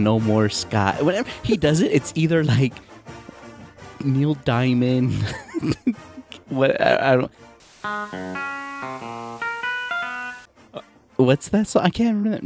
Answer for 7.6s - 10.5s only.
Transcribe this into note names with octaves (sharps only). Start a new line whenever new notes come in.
G#3
F#2
C#4
C3
A#2
A#4
B4
F5
B3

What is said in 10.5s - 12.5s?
Uh, what's that song? I can't remember.